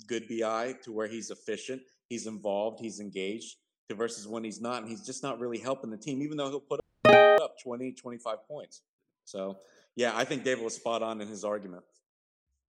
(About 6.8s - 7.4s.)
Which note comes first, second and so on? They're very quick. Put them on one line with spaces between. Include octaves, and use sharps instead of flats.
D#5 G#4 G5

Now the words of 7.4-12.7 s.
up 20, 25 points. So, yeah, I think David was spot on in his argument.